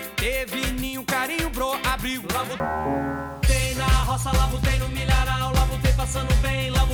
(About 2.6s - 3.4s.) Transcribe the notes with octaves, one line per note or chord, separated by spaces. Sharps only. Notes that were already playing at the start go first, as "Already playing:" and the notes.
Already playing: D#2
C#3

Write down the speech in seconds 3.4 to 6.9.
Na roça, no milharal. Passando bem,